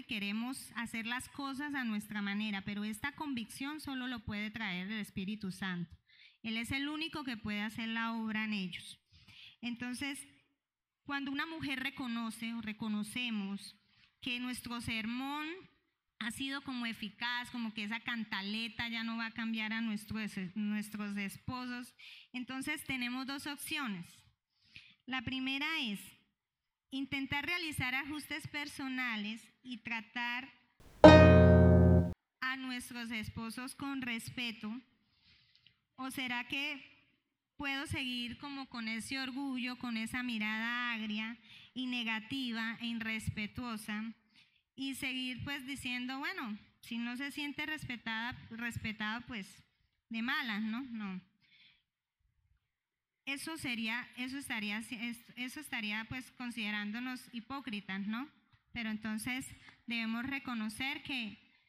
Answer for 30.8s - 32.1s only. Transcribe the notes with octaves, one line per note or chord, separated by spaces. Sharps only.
F2 B2 D#4 D#5